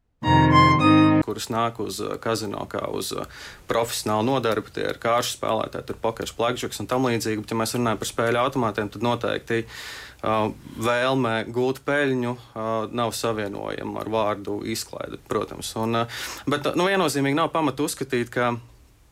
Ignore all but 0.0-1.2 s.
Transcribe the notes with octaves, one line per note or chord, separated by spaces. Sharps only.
F2 C3 D#3 A#5
C6
G#2 D#3 C4 D#4 D#6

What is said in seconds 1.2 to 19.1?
kuras nāk uz kazino kā uz profesionālu nodarbi. Tie ir kāršu spēlētāji, tur pokers, blackjacks un tam līdzīgi. Bet, ja mēs runājam par spēļu automātiem, tad noteikti uh, vēlme gūt peļņu uh, nav savienojama ar vārdu izklaide, protams. Un, uh, bet nu, viennozīmīgi nav pamata uzskatīt, ka